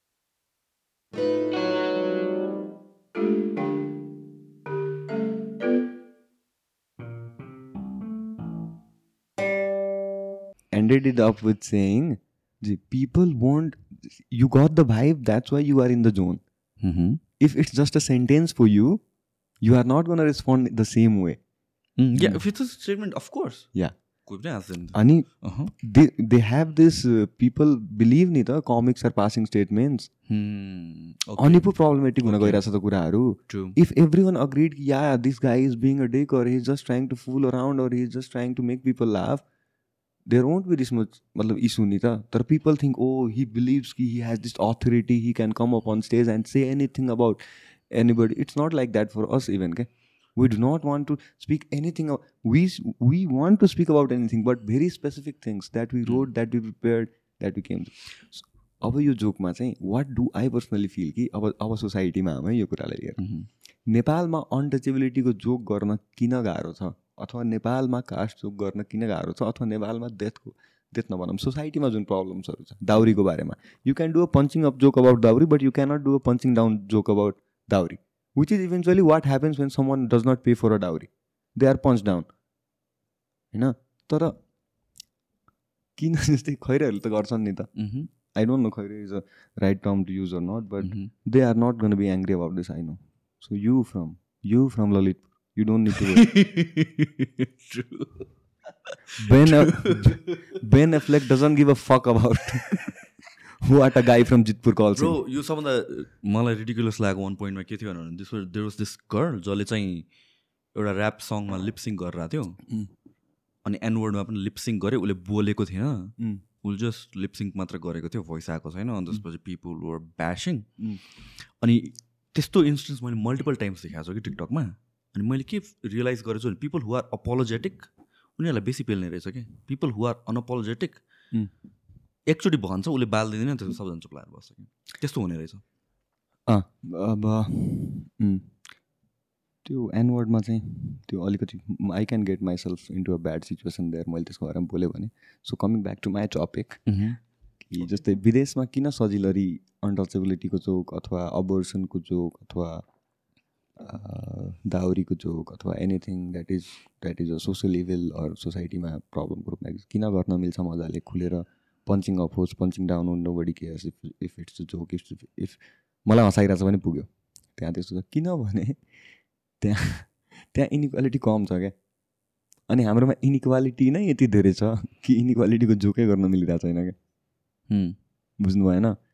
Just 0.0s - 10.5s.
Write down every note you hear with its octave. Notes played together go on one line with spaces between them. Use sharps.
A2 A3 D#4 F4 B4
F#4 C#5
C3 F3 G3
G#3 A3 D4 F4 G4 A4
D3 F3 D4 G4 F5 G5
D3 G4
G3 A3 C#4 A4 E5
B3 F4 A4 B4 D5
A#2
C3
C2
A3
A1
G3